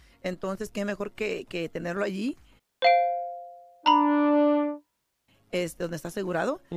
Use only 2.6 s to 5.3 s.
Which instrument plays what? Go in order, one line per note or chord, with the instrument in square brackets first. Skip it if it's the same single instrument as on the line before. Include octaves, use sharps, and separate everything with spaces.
[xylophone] C5 F5 D7
[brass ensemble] D4 [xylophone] A#5 B5